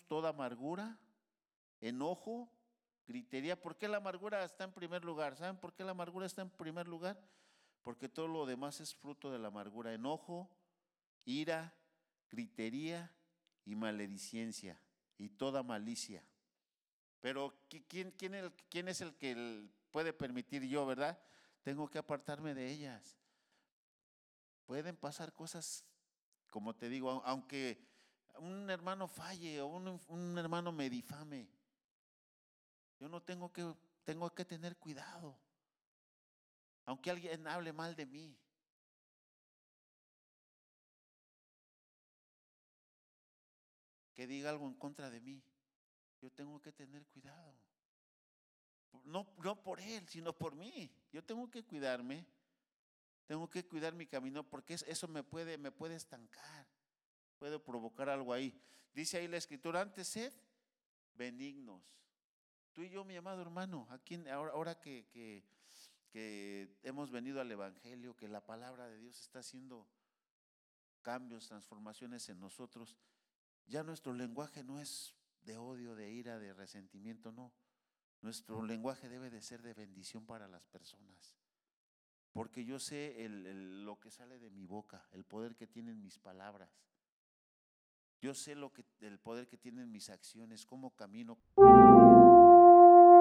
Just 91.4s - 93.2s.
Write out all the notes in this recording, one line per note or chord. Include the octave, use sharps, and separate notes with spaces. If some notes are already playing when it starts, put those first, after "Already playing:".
C2 B2 A3 G4
F4